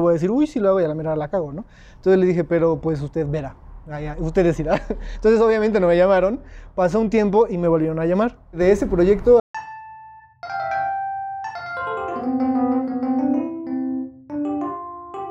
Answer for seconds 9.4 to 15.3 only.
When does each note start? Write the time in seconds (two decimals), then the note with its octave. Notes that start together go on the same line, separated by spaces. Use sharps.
9.55 A5
10.43 F5
10.50 G5
10.60 E5
10.71 G5
11.44 A5
11.55 F5
11.66 F5
11.77 C5
11.87 A4
11.97 G4
12.08 F4
12.16 B3
12.24 C4
12.40 C4
12.55 B3
12.72 C4
12.88 B3
13.03 C4
13.19 D4
13.34 E4
13.67 C4
14.30 D4
14.45 G4
14.61 F4
15.14 G4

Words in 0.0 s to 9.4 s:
voy a decir, uy, si lo hago y a la mera la cago, ¿no? Entonces le dije, pero pues usted verá. Ah, ya, usted. Entonces, obviamente no me llamaron. Pasó un tiempo y me volvieron a llamar. De ese proyecto